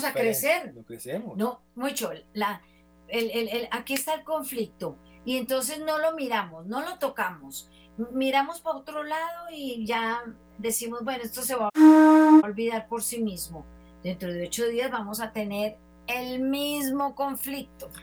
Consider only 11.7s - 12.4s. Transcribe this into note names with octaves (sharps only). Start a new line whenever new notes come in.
D#4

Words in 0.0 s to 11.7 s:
a crecer. No crecemos. No, mucho. La, el, el, aquí está el conflicto. Y entonces no lo miramos, no lo tocamos. Miramos para otro lado y ya decimos, bueno, esto se va a